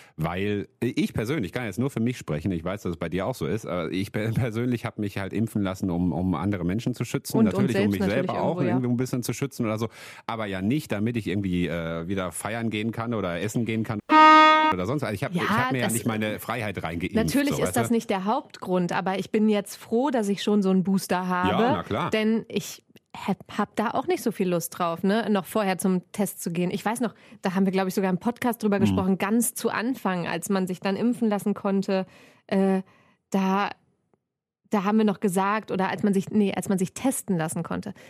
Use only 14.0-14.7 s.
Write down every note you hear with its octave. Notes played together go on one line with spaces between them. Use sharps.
D#4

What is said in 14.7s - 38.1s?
oder sonst. Also ich habe ja, ich hab mir ja nicht meine Freiheit reingeimpft. Natürlich so, ist das nicht der Hauptgrund, aber ich bin jetzt froh, dass ich schon so einen Booster habe. Ja, na klar. Denn ich hab, hab da auch nicht so viel Lust drauf, ne, noch vorher zum Test zu gehen. Ich weiß noch, da haben wir, glaube ich, sogar im Podcast drüber mhm. gesprochen, ganz zu Anfang, als man sich dann impfen lassen konnte. Äh, da da haben wir noch gesagt, oder als man sich, nee, als man sich testen lassen konnte,